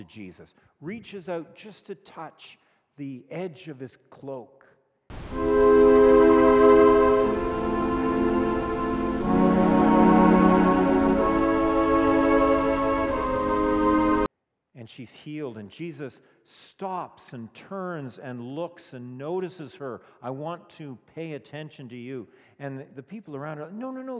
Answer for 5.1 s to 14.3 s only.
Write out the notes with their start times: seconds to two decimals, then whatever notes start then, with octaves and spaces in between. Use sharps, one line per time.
5.32 C4 E4 G#4 C5
7.27 E3 A3 C4 F4 A4
9.22 D#3 F#3 A3 C#4 F#4
11.18 C#4 E4 A4 C#5
13.13 A3 C4 D#4 G#4 C5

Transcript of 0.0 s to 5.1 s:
Jesus, reaches out just to touch the edge of his cloak